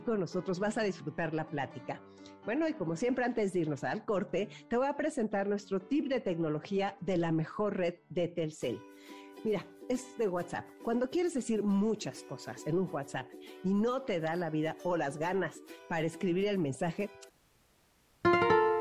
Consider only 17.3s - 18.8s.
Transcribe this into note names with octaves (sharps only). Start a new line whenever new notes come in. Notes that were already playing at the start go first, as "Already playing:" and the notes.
F4
F5
A#4
A4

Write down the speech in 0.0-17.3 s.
con nosotros, vas a disfrutar la plática. Bueno, y como siempre, antes de irnos al corte, te voy a presentar nuestro tip de tecnología de la mejor red de Telcel. Mira, es de WhatsApp. Cuando quieres decir muchas cosas en un WhatsApp y no te da la vida o las ganas para escribir el mensaje,